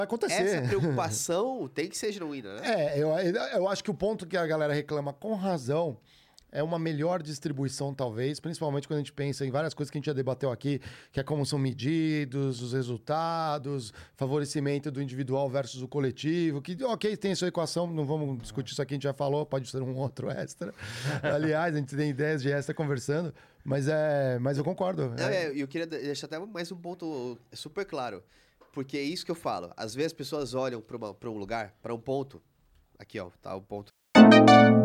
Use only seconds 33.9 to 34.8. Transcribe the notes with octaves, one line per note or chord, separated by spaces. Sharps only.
A#2 A3 C4 D#4 F#5 A5
D#5 G5
D5 F#5